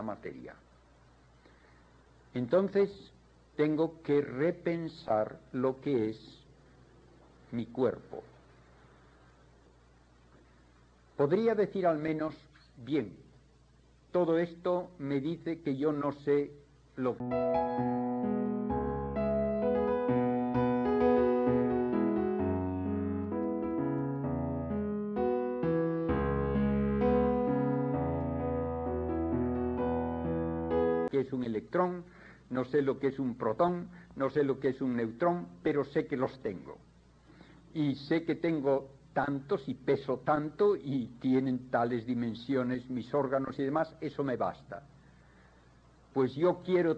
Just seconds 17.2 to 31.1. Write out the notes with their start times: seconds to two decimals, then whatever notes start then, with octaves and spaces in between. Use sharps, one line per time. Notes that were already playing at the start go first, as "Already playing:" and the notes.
Already playing: B2
17.31 B3 E5
17.54 G#5
17.78 B2
18.23 G#3
18.70 C#2 G#5
19.16 G#3 E5
19.62 B3 B4
19.75 G#4
19.87 B4
20.08 B2
20.54 B2 B4
20.85 G#4
21.00 B3
21.17 F#4
21.46 B2 G#4
21.70 F#4
21.93 G#3 E4
22.16 F#4
22.39 F#2
22.85 G#3
23.32 B3 E4
23.62 E4
23.78 C#3
24.24 E2
24.70 G#3
25.16 B3 F#4
25.63 E3
26.09 C#2 G#4
26.55 G#3
27.01 B3
27.47 C#3
27.94 E2
28.40 B3
28.86 E2 F#4
29.09 E4
29.32 B2 F#4
29.55 F#4
29.78 E2 B4
30.25 E3
30.71 B3 G#4